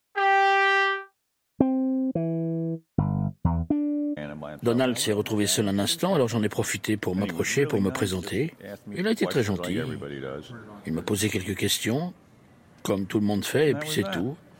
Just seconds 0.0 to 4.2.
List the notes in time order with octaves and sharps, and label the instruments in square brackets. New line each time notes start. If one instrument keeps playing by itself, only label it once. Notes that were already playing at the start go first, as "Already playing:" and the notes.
[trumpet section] G4
[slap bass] C4
E3
G1
E2
D4